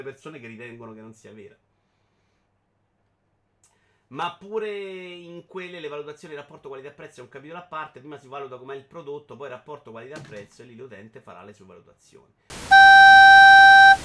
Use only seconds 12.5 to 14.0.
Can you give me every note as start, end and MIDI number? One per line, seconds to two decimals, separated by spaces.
12.71 13.92 79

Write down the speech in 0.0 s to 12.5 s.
persone che ritengono che non sia vera. Ma pure in quelle le valutazioni rapporto qualità-prezzo è un capitolo a parte. Prima si valuta com'è il prodotto, poi rapporto qualità-prezzo e lì l'utente farà le sue valutazioni.